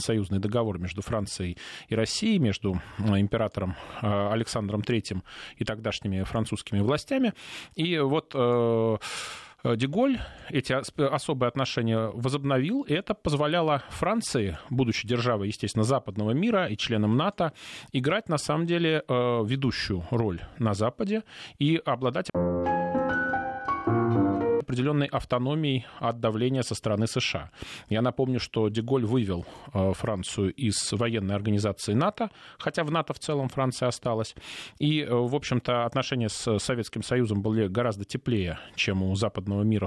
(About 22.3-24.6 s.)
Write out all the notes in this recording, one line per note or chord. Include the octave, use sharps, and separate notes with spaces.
F2
G#5
C4
F#6
G5
C#6
A#2
G2
A#4